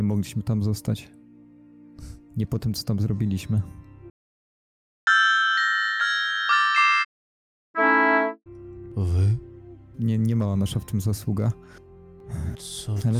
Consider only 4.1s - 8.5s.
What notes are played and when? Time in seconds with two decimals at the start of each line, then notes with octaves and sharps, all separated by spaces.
5.07 E6 F6 G6 A6
5.57 A#6
6.00 F6 G#6
6.49 D6 F6 A6
6.75 D6 C7 E7
7.76 A3 C#4 D#4 E4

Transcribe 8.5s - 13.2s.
Wy? Nie, nie mała nasza w tym zasługa. Co, Ale